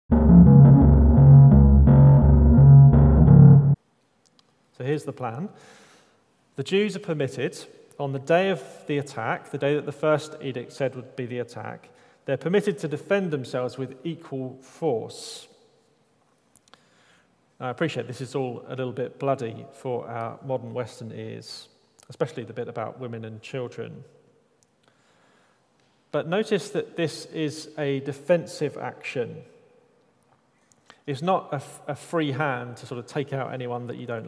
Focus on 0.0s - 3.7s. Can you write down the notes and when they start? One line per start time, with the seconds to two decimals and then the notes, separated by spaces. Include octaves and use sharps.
0.11 C#2 A#3
0.29 F3
0.46 C#3 G#3
0.65 A#3
0.74 C#4
0.81 C#2 A#3
1.17 C#3
1.51 C#2 G#3
1.87 C#3 A#3
2.22 C#2
2.57 C#3
2.92 C#2 A#3
3.17 D#3
3.27 C#3 F3